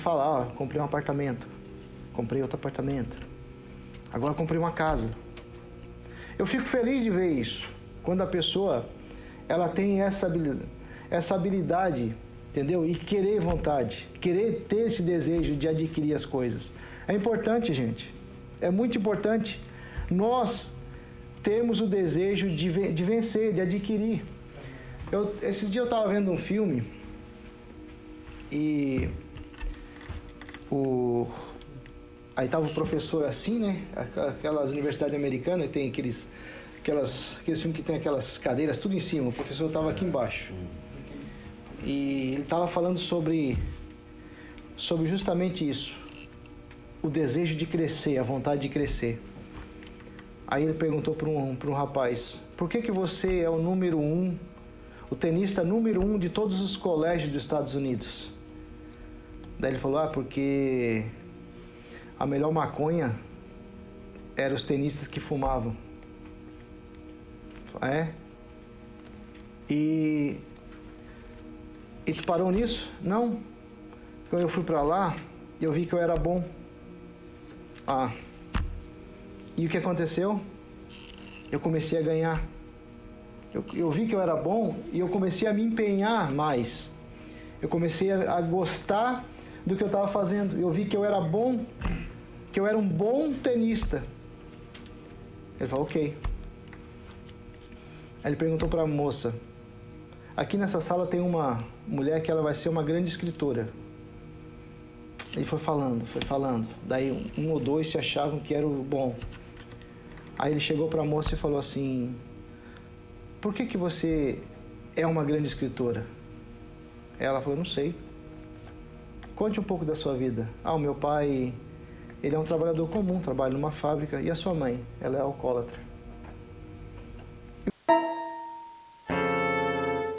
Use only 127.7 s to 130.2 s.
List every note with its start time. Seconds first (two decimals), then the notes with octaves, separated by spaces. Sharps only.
127.89 E4 A#5
129.10 F2 C#3 F3 A4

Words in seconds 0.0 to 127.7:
fala, ó, comprei um apartamento, comprei outro apartamento. Agora comprei uma casa. Eu fico feliz de ver isso. Quando a pessoa ela tem essa habilidade, essa habilidade, entendeu? E querer vontade, querer ter esse desejo de adquirir as coisas. É importante, gente. É muito importante nós temos o desejo de, de vencer, de adquirir. Eu, esses dias eu estava vendo um filme e o aí tava o professor assim, né? Aquelas universidades americanas tem aqueles aquelas aqueles filmes que tem aquelas cadeiras tudo em cima. O professor estava aqui embaixo e ele estava falando sobre sobre justamente isso, o desejo de crescer, a vontade de crescer. Aí ele perguntou para um, um rapaz: Por que, que você é o número um, o tenista número um de todos os colégios dos Estados Unidos? Daí ele falou: Ah, porque a melhor maconha eram os tenistas que fumavam. É? E. E tu parou nisso? Não. Quando eu fui para lá, eu vi que eu era bom. Ah. E o que aconteceu? Eu comecei a ganhar. Eu, eu vi que eu era bom e eu comecei a me empenhar mais. Eu comecei a, a gostar do que eu estava fazendo. Eu vi que eu era bom, que eu era um bom tenista. Ele falou, ok. Aí ele perguntou para a moça: Aqui nessa sala tem uma mulher que ela vai ser uma grande escritora. Ele foi falando, foi falando. Daí um ou dois se achavam que era o bom. Aí ele chegou para a moça e falou assim: Por que, que você é uma grande escritora? Ela falou: Não sei. Conte um pouco da sua vida. Ah, o meu pai, ele é um trabalhador comum, trabalha numa fábrica. E a sua mãe? Ela é alcoólatra. E